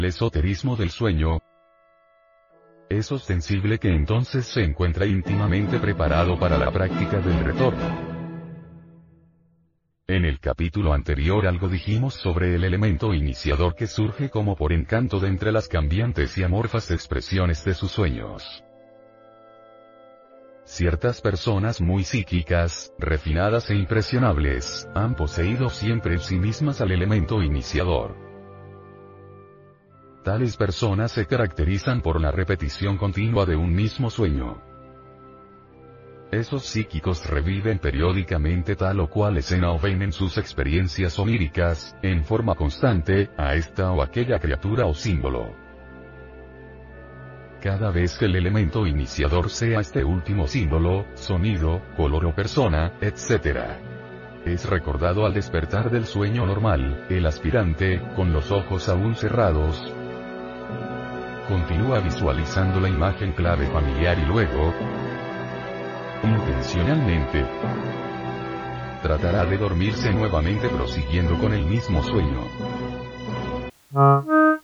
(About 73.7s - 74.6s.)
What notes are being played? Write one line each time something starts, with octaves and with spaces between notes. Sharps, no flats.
C#3
D#4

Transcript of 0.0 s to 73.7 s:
esoterismo del sueño, es ostensible que entonces se encuentra íntimamente preparado para la práctica del retorno. En el capítulo anterior algo dijimos sobre el elemento iniciador que surge como por encanto de entre las cambiantes y amorfas expresiones de sus sueños. Ciertas personas muy psíquicas, refinadas e impresionables, han poseído siempre en sí mismas al elemento iniciador. Tales personas se caracterizan por la repetición continua de un mismo sueño. Esos psíquicos reviven periódicamente tal o cual escena o ven en sus experiencias oníricas, en forma constante, a esta o aquella criatura o símbolo. Cada vez que el elemento iniciador sea este último símbolo, sonido, color o persona, etc. Es recordado al despertar del sueño normal, el aspirante, con los ojos aún cerrados, continúa visualizando la imagen clave familiar y luego, intencionalmente, tratará de dormirse nuevamente prosiguiendo con el mismo sueño.